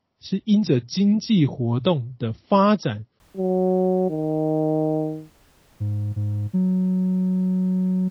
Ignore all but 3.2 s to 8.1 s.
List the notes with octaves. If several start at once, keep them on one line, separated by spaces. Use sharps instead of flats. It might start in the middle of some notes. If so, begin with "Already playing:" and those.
F#3
D#3
G#2
G#2
F#3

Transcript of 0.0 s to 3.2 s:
是因着经济活动的发展。